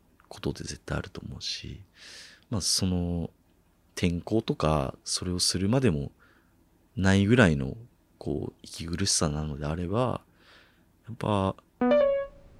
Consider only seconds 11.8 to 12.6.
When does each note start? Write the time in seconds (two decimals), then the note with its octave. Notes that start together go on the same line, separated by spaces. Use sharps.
11.81 B3
11.91 D5
12.01 C#5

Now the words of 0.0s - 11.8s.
ことって絶対あると思うし、まあその天候とかそれをするまでもないぐらいのこう息苦しさなのであれば、やっぱ